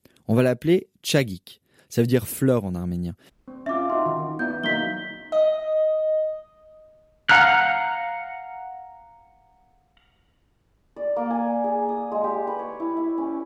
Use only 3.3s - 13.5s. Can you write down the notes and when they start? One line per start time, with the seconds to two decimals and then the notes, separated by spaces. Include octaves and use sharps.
3.48 C4
3.66 C#4 F4 E5 D6
3.90 D#4 F#4 C6
4.06 D#3
4.39 B3 E4 G6
4.64 F#3 A#3 D#4 B6 G7
5.32 D#5
7.29 F5 F#5 A#5 F6 F#6
10.96 D5
11.16 A#3
11.30 G#5
11.64 G#4
11.89 D#6
12.12 G#3
12.24 G4
12.47 B4
12.59 C#5
12.80 E4
12.97 E5
13.18 C#4